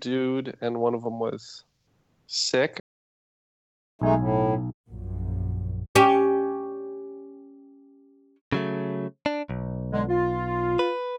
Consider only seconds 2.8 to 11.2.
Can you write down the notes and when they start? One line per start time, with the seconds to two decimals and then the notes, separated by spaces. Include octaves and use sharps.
4.02 B1 G#3 A3 D#4 G#5
4.18 A2
4.90 A#1 F#2
5.95 C#4 G4
8.52 C#3 F#3 A3
9.26 D4
9.49 B1
9.92 D3 G#3
10.08 F4
10.79 B4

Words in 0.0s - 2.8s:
dude, and one of them was sick